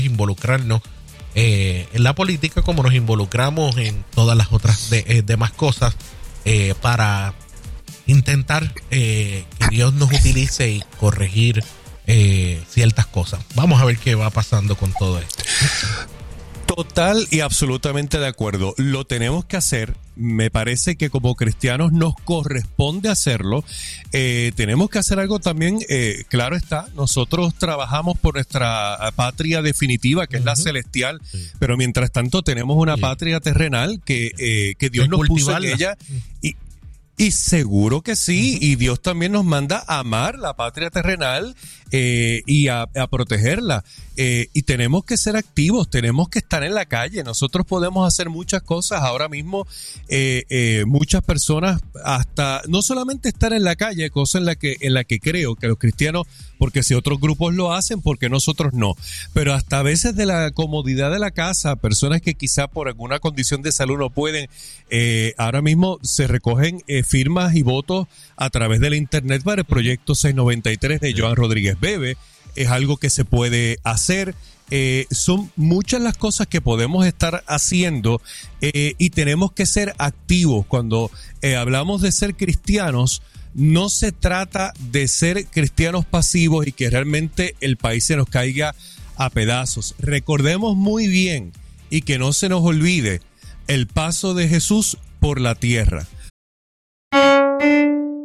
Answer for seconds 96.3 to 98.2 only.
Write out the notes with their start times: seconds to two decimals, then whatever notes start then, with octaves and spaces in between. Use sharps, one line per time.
97.13 C#4
97.60 D4